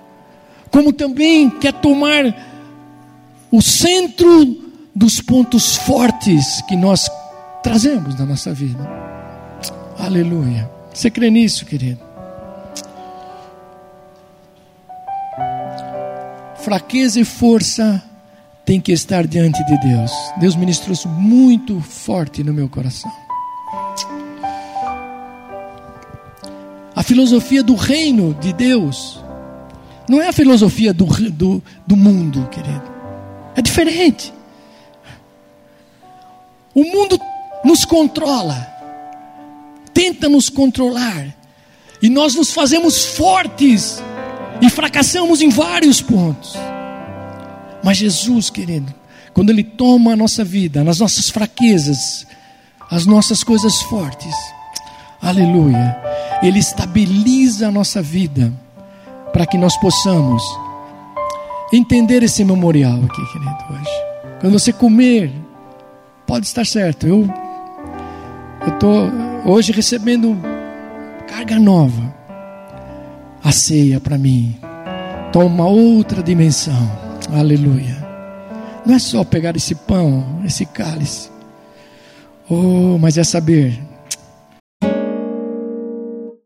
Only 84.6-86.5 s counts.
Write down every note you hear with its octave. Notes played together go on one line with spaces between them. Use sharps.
G#3 A#3 C#4 D4 C#5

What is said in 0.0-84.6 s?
Como também quer tomar o centro dos pontos fortes que nós trazemos na nossa vida. Aleluia. Você crê nisso, querido? Fraqueza e força tem que estar diante de Deus. Deus ministrou isso muito forte no meu coração. A filosofia do reino de Deus não é a filosofia do, do, do mundo, querido. É diferente. O mundo nos controla, tenta nos controlar, e nós nos fazemos fortes e fracassamos em vários pontos. Mas Jesus, querido, quando Ele toma a nossa vida, nas nossas fraquezas, as nossas coisas fortes, aleluia, Ele estabiliza a nossa vida, para que nós possamos entender esse memorial aqui, querido, hoje. Quando você comer pode estar certo. Eu estou hoje recebendo carga nova. A ceia para mim toma outra dimensão. Aleluia. Não é só pegar esse pão, esse cálice. Oh, mas é saber